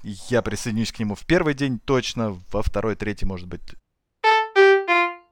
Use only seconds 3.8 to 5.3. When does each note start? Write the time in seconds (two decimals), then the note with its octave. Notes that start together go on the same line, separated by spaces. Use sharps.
4.24 A4
4.56 G4
4.88 F4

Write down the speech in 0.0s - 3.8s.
Я присоединюсь к нему в первый день точно, во второй, третий, может быть,